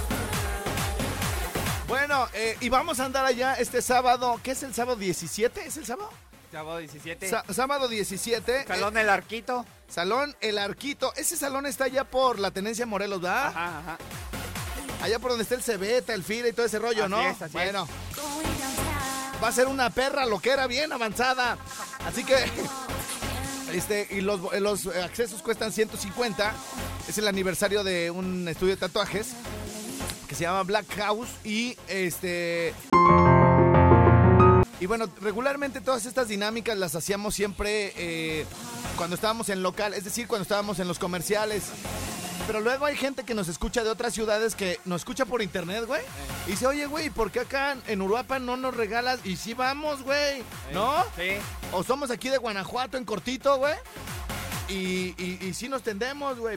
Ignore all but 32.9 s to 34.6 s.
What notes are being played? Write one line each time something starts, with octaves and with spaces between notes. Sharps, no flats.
F3 C6
F2 C#6
C6
C3
F2
F3
F2
A#2
A#2
F#3
F#3 D#6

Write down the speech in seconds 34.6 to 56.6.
Y bueno, regularmente todas estas dinámicas las hacíamos siempre eh, cuando estábamos en local, es decir, cuando estábamos en los comerciales. Pero luego hay gente que nos escucha de otras ciudades que nos escucha por internet, güey. Y dice, oye, güey, ¿por qué acá en Uruapan no nos regalas? Y sí vamos, güey. ¿No? Sí. O somos aquí de Guanajuato, en cortito, güey. Y, y, y sí nos tendemos, güey.